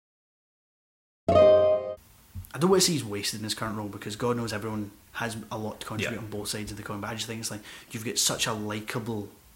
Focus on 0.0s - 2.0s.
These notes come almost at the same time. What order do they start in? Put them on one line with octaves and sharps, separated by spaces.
E5 C#5 D#5 C5 G4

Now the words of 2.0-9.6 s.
I don't want to say he's wasted in his current role because God knows everyone has a lot to contribute Yeah. on both sides of the coin. But I just think it's like you've got such a likable,